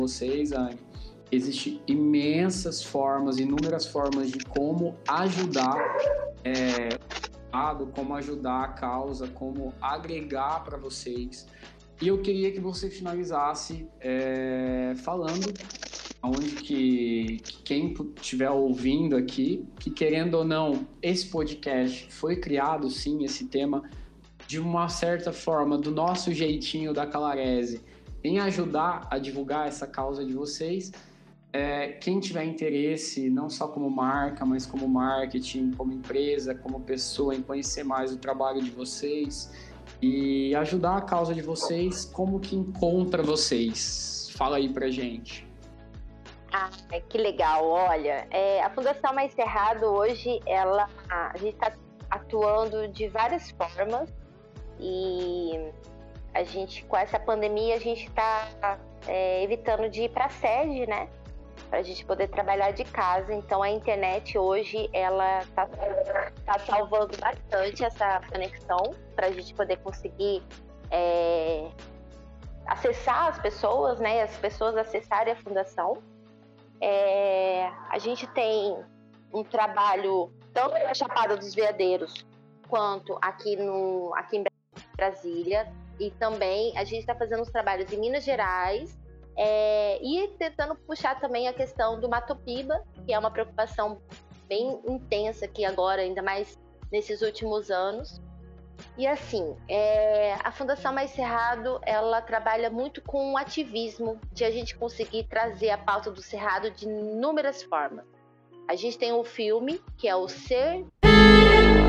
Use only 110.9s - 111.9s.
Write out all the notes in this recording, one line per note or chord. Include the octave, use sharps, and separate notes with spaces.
G#1 G#4 A4